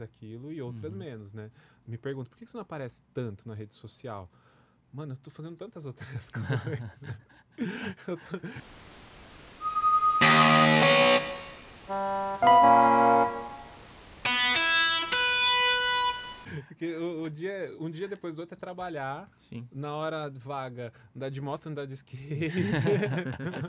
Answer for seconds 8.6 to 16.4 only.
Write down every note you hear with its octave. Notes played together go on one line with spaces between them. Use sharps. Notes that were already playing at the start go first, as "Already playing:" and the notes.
D#6
D#2
B3 C#5
G3
C3 B3 F5 B5
A#2 A#3 C#4
B3
E4
B4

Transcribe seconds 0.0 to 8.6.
aquilo e outras Uhum. menos, né? Me pergunto, por que você não aparece tanto na rede social? Mano, eu tô fazendo tantas outras coisas. Tô-